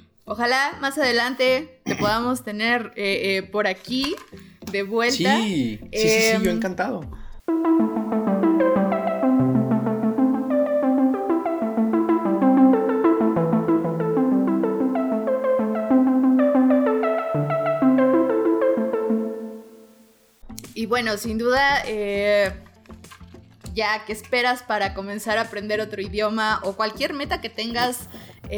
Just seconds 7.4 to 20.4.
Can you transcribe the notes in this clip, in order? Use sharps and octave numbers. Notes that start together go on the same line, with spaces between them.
E4
E4
A3
A3
A3
G3
E4
C5
G3
E5
E5
C4
C3
A3
A3
A3
A3
C4
C4
D5
D5
C4
C4
G4
E4
E5
A3
A3
E4
E4
G3
C4
C4
A4
A4
E4
A3
E3
A3
E4
E3
A4
C4
G3
E4
A4
C4
E5
A3
C5
C5
A3
E5
C4
C4
C4
D5
C4
D5
A4
E5
E5
D3
E5
E5
C4
C5
E4
A4
E4
C5
A3
A4
A3